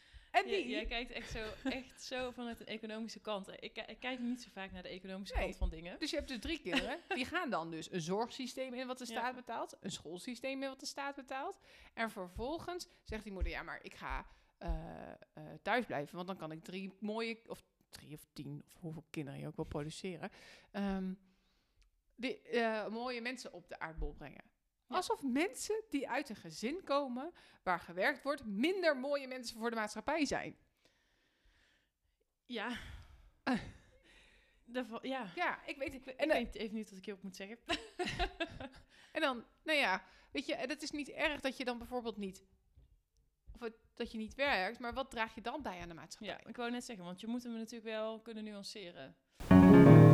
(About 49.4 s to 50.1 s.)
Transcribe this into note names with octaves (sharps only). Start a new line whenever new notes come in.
F#2 F#3
F#3
C#3 F3 G#3
A#2 D#3